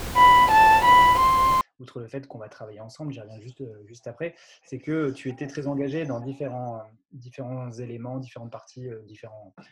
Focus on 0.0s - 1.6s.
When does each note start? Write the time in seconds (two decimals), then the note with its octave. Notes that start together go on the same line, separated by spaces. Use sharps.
0.17 B5
0.51 A5
0.85 B5
1.20 C6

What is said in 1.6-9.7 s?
outre le fait qu'on va travailler ensemble, j'y reviens juste, euh, juste après, c'est que tu étais très engagé dans différents, différents éléments, différentes parties, euh, différentes